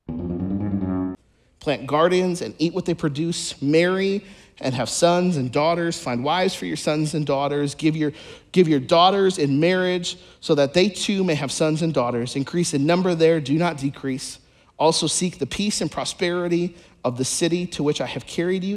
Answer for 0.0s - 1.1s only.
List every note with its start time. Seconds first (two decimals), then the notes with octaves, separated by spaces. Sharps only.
0.09 E2
0.19 F2
0.30 F2
0.40 F#2
0.50 G2
0.60 G#2
0.71 G2
0.81 F#2